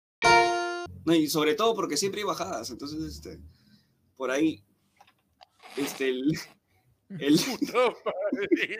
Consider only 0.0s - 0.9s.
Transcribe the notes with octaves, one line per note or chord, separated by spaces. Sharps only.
F4 A#4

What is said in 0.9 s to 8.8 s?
No, y sobre todo porque siempre hay bajadas, entonces este, por ahí, este, el, el,